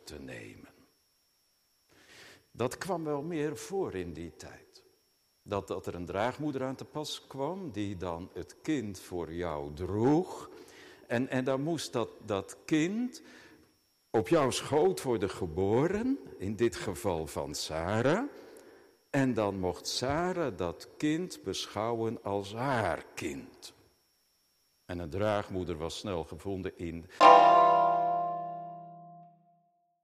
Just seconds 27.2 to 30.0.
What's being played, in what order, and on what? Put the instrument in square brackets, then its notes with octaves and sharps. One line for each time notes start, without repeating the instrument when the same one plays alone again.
[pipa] E3 G3 F4